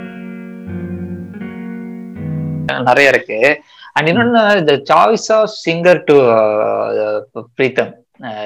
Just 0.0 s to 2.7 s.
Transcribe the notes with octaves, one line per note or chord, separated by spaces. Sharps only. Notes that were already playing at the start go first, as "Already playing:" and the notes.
Already playing: F#3 A#3
F#2 F3
G#3
F#3 A#3
F#2 D#3 G#3 B3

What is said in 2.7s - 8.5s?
நிறைய இருக்கு. அண்ட் இன்னொன்னு இந்த choice of singer to Pritam